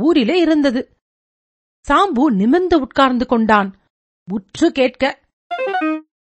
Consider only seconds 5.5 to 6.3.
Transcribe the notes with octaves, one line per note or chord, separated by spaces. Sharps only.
F5
C5
G4
F#5
D#4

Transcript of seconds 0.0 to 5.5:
ஊரிலே இருந்தது. சாம்பு நிமிர்ந்து உட்கார்ந்து கொண்டான். உற்று கேட்க